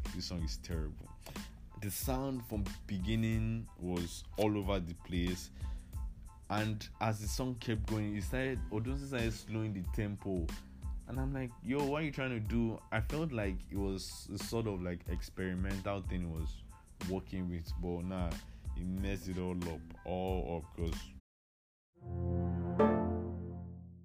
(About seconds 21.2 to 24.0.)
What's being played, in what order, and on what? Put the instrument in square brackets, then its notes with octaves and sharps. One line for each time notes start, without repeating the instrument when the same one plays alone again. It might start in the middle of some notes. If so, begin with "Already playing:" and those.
[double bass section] F2 B2 F3
[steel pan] A3 A4 D5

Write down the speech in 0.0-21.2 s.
This song is terrible the sound from beginning was all over the place and as the song kept going it started Odunsi started slowing the tempo and I'm like yo what are you trying to do I felt like it was sort of like experimental thing was working with but nah it messed it all up all up because